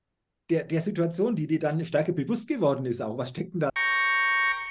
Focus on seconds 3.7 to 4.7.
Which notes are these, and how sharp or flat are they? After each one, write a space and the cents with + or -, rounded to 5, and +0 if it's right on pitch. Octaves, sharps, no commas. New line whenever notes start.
G5 +0 A#5 +0 C#6 +0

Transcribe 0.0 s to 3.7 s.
der, der Situation, die dir dann stärker bewusst geworden ist, auch was steckt denn da